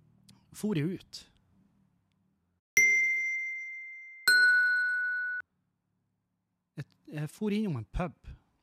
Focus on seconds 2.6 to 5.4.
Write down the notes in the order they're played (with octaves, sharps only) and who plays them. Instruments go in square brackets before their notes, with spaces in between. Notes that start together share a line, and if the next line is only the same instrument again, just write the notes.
[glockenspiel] C7
F#6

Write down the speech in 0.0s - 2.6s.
for jeg ut.